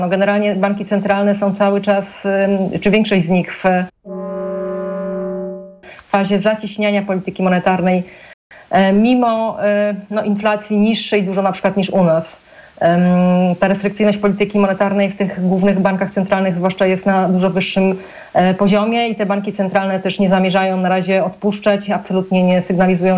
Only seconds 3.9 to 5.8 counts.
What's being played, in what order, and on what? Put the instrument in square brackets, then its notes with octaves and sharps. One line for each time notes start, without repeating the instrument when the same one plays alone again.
[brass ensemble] F#3 G#3 D5